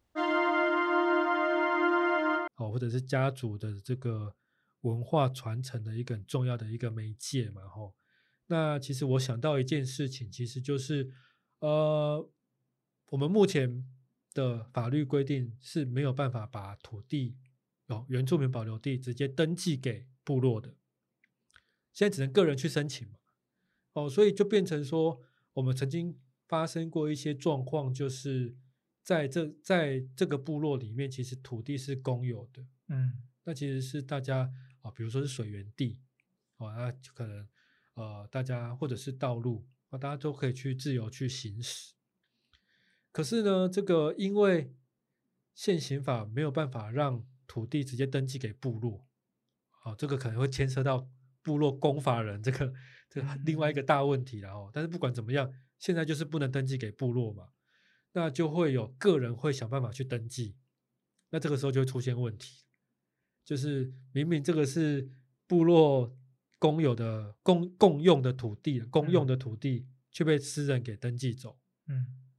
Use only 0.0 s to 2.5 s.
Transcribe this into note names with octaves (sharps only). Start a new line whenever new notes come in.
D#4 F4 F5 C6